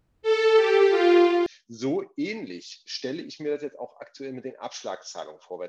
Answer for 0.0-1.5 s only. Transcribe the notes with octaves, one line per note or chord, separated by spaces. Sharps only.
A4
G4
F4